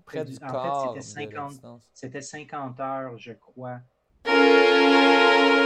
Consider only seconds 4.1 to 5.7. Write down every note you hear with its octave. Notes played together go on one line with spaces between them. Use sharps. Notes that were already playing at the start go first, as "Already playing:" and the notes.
C#4 F4 A4 A#4